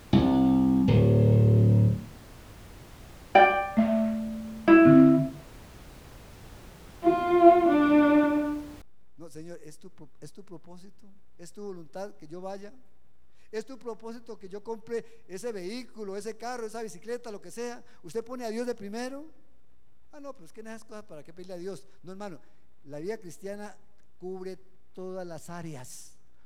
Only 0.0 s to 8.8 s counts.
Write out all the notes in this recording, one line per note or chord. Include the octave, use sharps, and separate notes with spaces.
C2
D1
D5 G5
A3 E5
E4
D3 C4
F4
D4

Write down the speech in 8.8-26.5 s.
No, Señor, ¿es tu, ¿es tu propósito? ¿Es tu voluntad que yo vaya? ¿Es tu propósito que yo compre ese vehículo, ese carro, esa bicicleta, lo que sea? ¿Usted pone a Dios de primero? Ah, no, pero es que en esas cosas, ¿para qué pedirle a Dios? No, hermano, la vida cristiana cubre todas las áreas.